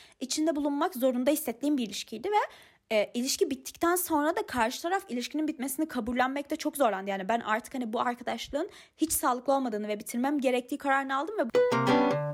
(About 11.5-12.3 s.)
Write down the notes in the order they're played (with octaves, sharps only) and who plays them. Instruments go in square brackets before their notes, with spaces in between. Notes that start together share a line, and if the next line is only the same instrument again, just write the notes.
[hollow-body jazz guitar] B4
C3 A#3
G3 B3 C#4 D4
D3